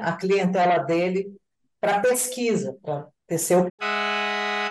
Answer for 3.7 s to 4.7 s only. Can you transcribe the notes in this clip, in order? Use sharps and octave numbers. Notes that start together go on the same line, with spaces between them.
G#3 E5 F#5 G#5 D#6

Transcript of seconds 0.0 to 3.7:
a clientela dele para pesquisa, para ser o